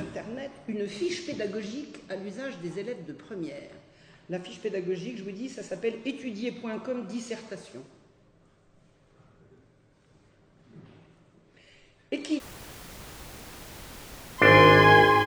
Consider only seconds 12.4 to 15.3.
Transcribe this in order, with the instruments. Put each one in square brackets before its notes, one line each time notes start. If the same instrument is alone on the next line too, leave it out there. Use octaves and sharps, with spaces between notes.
[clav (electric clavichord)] G#1 D4 [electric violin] G#5 C6